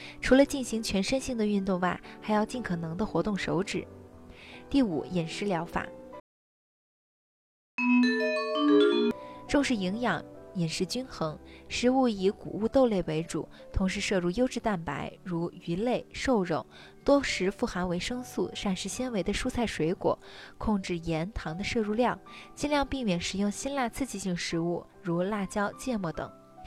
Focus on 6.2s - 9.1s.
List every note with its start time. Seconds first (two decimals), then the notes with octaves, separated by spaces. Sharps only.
7.78 B3
8.03 A4
8.20 D#5
8.36 C#6
8.55 D4
8.68 G#4
8.80 F4
8.92 A#3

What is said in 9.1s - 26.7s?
重视营养，饮食均衡，食物以谷物豆类为主，同时摄入优质蛋白，如鱼类、瘦肉，多食富含维生素、膳食纤维的蔬菜水果，控制盐、糖的摄入量，尽量避免食用辛辣刺激性食物，如辣椒、芥末等。